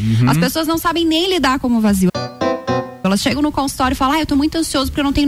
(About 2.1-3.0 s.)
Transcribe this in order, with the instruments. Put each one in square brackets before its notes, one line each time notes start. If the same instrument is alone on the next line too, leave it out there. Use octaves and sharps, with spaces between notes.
[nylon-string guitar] B2 [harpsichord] D4
[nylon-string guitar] B3 E4 [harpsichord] C4
[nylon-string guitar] B2 [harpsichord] C4